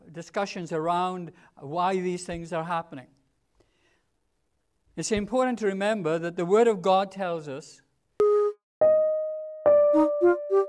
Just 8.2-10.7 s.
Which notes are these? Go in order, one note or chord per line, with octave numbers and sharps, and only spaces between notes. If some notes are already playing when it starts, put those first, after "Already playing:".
Already playing: G#4
D#5
D5
D#4
F4
G4